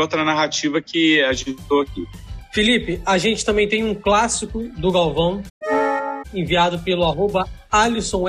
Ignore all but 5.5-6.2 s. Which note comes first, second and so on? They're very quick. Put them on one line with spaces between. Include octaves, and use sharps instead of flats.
D#5 A4 C#4